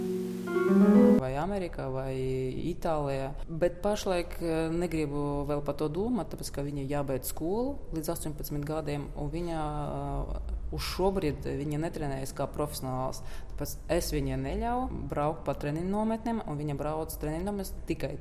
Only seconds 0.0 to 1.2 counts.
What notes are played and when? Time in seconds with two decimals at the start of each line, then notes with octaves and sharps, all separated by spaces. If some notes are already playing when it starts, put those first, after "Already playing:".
Already playing: A#2 F#3 A#3 F#4
0.47 F4
0.55 F#4
0.67 G3 G4
0.81 G#3 G#4
0.94 B3 B4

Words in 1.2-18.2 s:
vai Amerikā vai Itālijā. Bet pašlaik uh, negribu vēl par to domāt, tāpēc ka viņa jābeidz skolu līdz 18 gadiem. Viņa uh, uz šobrīd viņa netrenējas kā profesionāls. Tāpēc es viņai neļauju braukt pa treniņu nometnēm, un viņa brauc treniņu nometnēs tikai